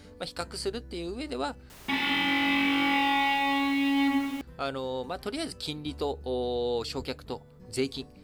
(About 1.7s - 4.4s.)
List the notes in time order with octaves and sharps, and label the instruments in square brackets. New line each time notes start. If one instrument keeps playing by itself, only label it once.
[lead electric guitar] C#4 A5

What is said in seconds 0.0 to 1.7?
まあ比較するっていう上では、